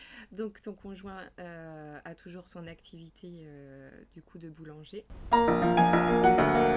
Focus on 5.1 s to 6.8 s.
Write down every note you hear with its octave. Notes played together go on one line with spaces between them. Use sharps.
A#3 A#5
A#1
F3
F3 G#5
A#1
A#3
F#3 F#5
D2
A#3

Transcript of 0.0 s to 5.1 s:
donc ton conjoint a toujours son activité du coup de boulanger.